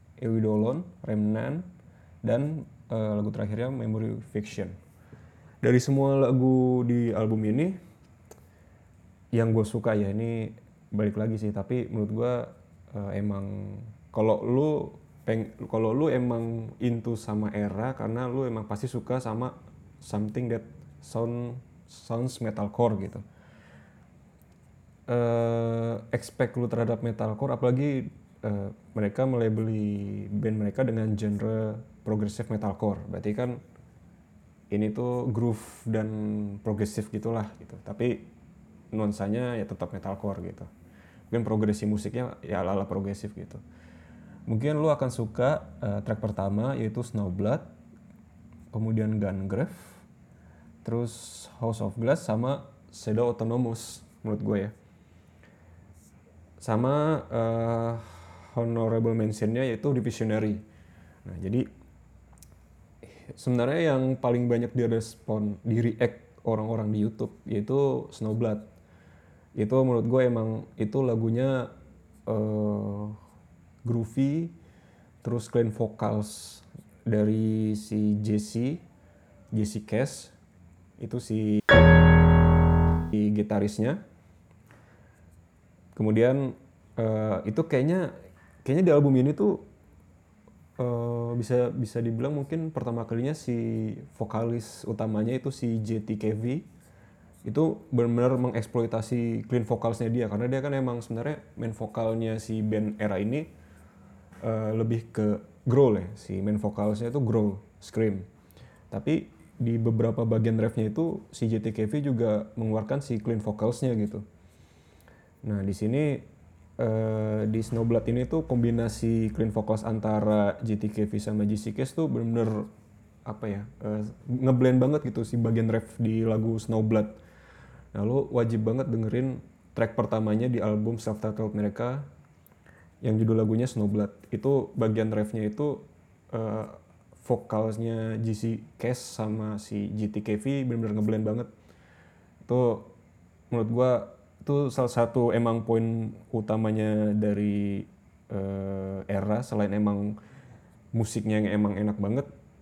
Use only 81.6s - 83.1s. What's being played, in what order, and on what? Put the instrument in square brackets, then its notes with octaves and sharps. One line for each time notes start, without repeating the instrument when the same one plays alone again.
[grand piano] E1 C#5 G#6